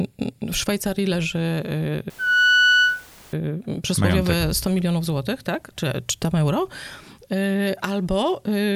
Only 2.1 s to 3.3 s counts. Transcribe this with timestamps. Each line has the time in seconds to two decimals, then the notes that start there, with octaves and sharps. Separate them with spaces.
2.21 F#6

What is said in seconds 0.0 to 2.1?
w Szwajcarii leży